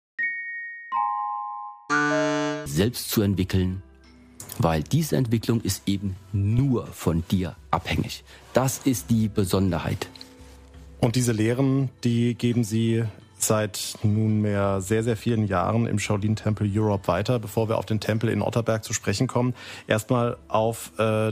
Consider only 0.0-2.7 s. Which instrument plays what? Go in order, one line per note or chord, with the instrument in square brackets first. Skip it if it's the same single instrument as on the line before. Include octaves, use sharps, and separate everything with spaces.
[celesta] A#6 C#7
G#5 A#5 C6
[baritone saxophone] D3 [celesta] D6 F6 F#6
[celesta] D#5